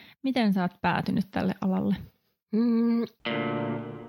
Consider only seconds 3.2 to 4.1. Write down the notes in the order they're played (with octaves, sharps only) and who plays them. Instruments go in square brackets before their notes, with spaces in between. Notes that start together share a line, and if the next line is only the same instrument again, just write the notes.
[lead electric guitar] D2 A#2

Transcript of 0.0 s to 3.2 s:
miten sä oot päätynyt tälle alalle? Mm,